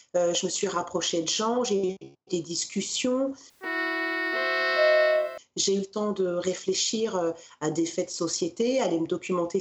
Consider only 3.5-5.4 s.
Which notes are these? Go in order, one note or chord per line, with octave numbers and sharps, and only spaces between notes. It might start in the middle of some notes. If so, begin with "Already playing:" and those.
E4 F#4
C5 E5
D#5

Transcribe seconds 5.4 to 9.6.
j'ai eu le temps de réfléchir euh, à des faits de société, aller me documenter